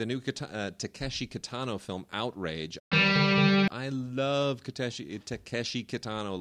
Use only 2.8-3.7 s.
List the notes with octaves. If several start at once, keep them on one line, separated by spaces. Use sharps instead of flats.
D#3 G3
D3
D3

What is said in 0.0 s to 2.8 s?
The new uh, Takeshi Kitano film Outrage.